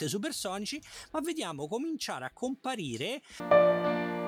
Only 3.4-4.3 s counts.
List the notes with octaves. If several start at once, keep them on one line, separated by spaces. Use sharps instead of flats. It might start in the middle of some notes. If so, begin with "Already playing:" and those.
Already playing: F3 A#3 D4
F3 D5
A#3 D4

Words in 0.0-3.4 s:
supersonici, ma vediamo cominciare a comparire